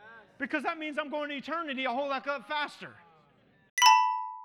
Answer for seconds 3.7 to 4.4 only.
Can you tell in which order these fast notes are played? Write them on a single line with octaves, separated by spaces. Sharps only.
B6 B5 A5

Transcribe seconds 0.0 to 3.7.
because that means I'm going to eternity a whole lot faster.